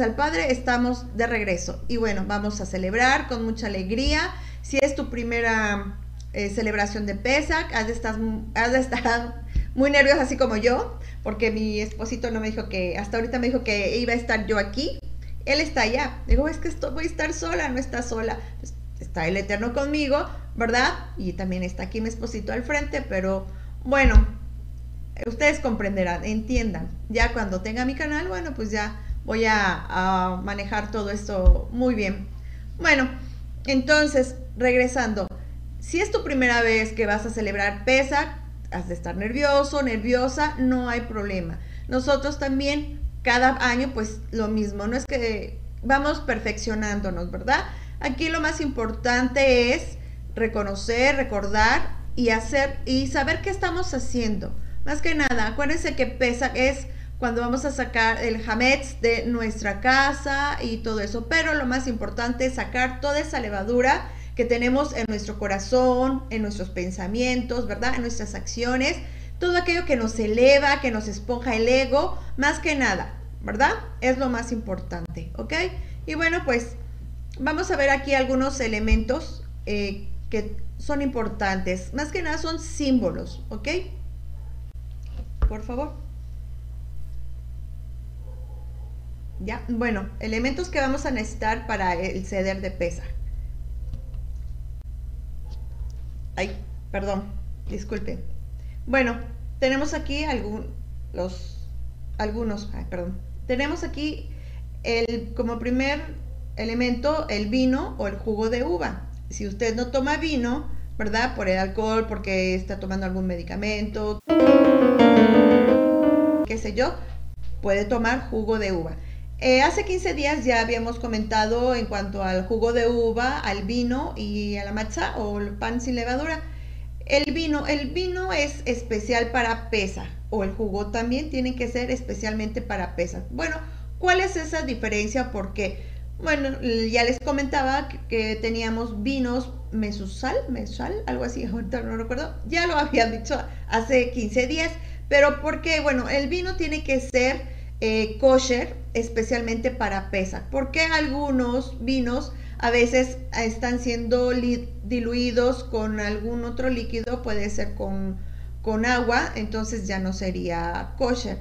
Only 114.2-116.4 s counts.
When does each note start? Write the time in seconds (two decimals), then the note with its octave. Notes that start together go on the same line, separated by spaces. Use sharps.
114.29 D#4 E4
114.40 C4
114.47 C#4
114.64 C4
114.81 B3
114.98 A#3 D4
115.16 A3
115.33 B3 D4
115.51 B3
115.68 C4 D#4
116.03 D4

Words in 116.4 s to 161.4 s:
qué sé yo, puede tomar jugo de uva. Eh, hace 15 días ya habíamos comentado en cuanto al jugo de uva, al vino y a la matza o el pan sin levadura. El vino, el vino es especial para pesa o el jugo también tiene que ser especialmente para pesa. Bueno, ¿cuál es esa diferencia? Porque, bueno, ya les comentaba que, teníamos vinos mesusal, mesal, algo así, ahorita no recuerdo, ya lo habían dicho hace 15 días, pero porque, bueno, el vino tiene que ser eh, kosher especialmente para pesa, porque algunos vinos a veces están siendo diluidos con algún otro líquido, puede ser con, agua, entonces ya no sería kosher.